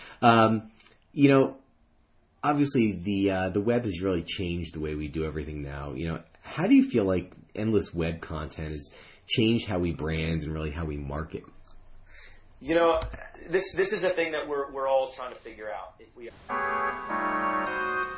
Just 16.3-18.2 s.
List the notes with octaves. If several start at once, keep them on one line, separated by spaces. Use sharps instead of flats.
A3 B3 G4 G#4 C#5
G3 A3 D#4 F4 C#5
F#4 C5 D#6 G6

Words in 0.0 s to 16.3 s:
Um, you know, obviously the uh, the web has really changed the way we do everything now. You know, how do you feel like endless web content has changed how we brand and really how we market? You know, this this is a thing that we're we're all trying to figure out if we